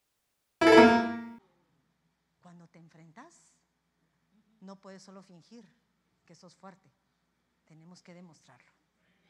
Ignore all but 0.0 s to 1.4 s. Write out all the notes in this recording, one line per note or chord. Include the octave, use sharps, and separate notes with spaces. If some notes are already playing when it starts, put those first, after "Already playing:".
E4
A4
E4
A#3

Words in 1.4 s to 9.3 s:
Cuando te enfrentas, no puedes solo fingir que sos fuerte. Tenemos que demostrarlo.